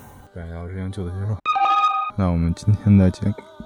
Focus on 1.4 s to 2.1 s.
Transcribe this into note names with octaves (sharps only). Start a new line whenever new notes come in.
D#6
G5
D#6